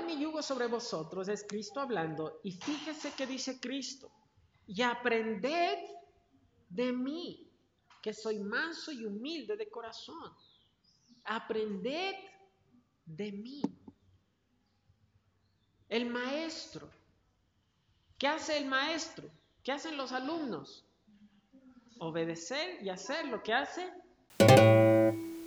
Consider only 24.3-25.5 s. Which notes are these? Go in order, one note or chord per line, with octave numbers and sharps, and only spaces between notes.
A2
C3
A2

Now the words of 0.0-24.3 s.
mi yugo sobre vosotros, es Cristo hablando, y fíjese que dice Cristo, y aprended de mí, que soy manso y humilde de corazón. Aprended de mí. El maestro. ¿Qué hace el maestro? ¿Qué hacen los alumnos? Obedecer y hacer lo que hace